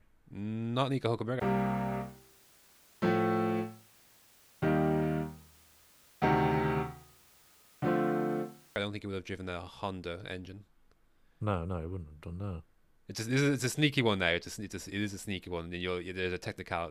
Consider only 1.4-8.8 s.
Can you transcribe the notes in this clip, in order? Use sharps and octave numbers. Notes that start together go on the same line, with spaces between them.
C2 C3 G3 A#3
A2 F3 A3
D#2 D#3 G3 A#3 D#4
D2 C3 D#3
D3 F3 A3 C4 F4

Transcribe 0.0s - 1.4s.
not Nico Hulkenberg.